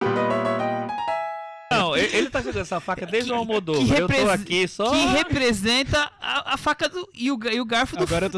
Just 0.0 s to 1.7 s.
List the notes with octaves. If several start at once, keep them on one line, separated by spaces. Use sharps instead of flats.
A#2 G3 B3 G4
B4 D#5
C#5 E5
C#5 E5
D#5 G5
G#5
A#5
E5 G#5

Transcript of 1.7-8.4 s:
Não, ele, ele tá segurando essa faca desde o Almodóvar. que Eu tô aqui só... Que representa a, a faca do, e, o, e o garfo do- Agora eu tô